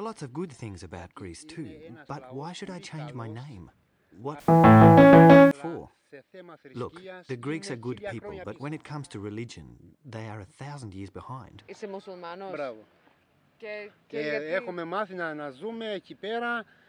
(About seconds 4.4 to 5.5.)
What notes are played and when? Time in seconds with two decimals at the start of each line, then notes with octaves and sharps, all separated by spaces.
4.48 E3
4.64 A2
4.81 E3
4.97 C#4
5.13 E3
5.30 C#4